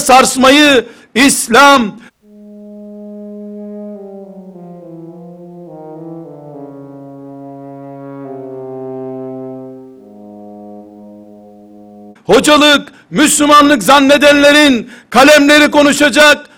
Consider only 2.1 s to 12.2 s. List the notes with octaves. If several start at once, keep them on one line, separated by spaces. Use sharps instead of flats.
G#3
G3
F#3
F3
E3
F3
F3
D#3
E3
D3
C#3
C3
G#2
G#2
G#2
G#2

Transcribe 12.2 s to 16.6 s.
hocalık, Müslümanlık zannedenlerin kalemleri konuşacak,